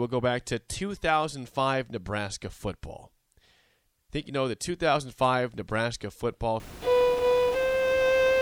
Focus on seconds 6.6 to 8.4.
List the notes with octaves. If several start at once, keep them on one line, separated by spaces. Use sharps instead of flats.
B4
B4
C5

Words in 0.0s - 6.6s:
We'll go back to 2005 Nebraska football. I Think you know the 2005 Nebraska football